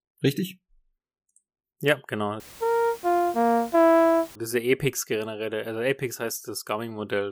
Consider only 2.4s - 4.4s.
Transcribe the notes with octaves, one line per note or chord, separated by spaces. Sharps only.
A#4
F4
A#3
E4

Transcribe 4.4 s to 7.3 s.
Diese Epix generell. Also Epix heißt das Garmin-Modell.